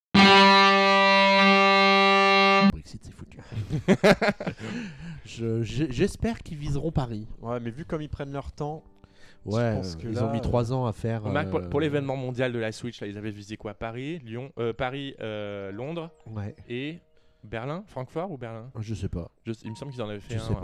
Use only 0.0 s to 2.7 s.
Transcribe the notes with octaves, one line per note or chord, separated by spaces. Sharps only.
G3 G4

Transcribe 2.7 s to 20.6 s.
Brexit, c'est foutu. Je- J'espère qu'ils viseront Paris. ouais, mais vu comme ils prennent leur temps, Ouais, pense que ils là, ont mis trois ans à faire. Pour, euh, pour l'événement mondial de la Switch, là, ils avaient visé quoi Paris, Lyon, euh, Paris, euh, Londres Ouais, et Berlin, Francfort ou Berlin? Je sais pas. Je- Il me semble qu'ils en avaient fait Je un sais pas.